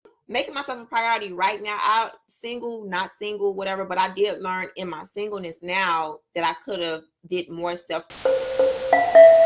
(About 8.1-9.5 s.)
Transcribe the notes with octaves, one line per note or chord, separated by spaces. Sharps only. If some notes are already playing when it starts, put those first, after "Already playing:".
C5
C5
F5
E5